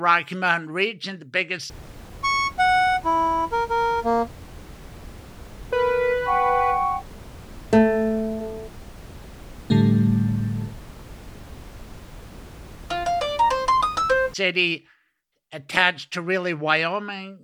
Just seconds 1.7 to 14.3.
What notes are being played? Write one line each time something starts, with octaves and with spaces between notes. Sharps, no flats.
C#6
F#5
E4
A#4
A#4
A#3
A#4 B4
F#5 G5 C#6
A3
A2 D3 G3 A3
F4
F5
D5
A#5
C5
C6
D#6
E6
C5